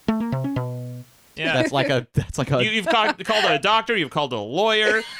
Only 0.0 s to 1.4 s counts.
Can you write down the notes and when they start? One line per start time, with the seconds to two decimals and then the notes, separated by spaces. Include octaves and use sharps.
0.08 A3
0.20 A#3
0.32 C3
0.44 C#4
0.56 B2